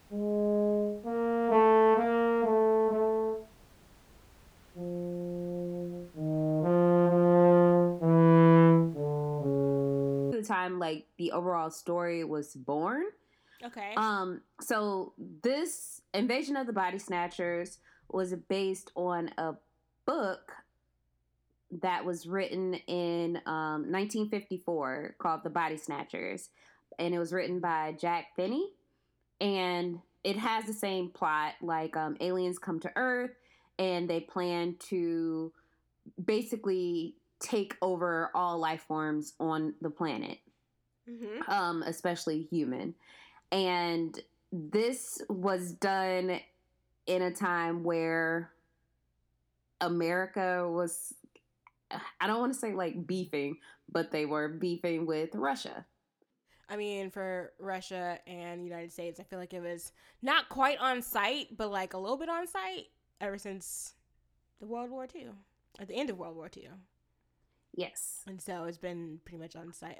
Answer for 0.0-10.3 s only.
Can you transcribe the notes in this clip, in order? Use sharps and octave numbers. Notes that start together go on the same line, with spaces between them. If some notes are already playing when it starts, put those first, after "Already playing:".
G#3
A#3
A3
A#3
A3
A3
F3
D#3
F3
F3
E3
D3
C#3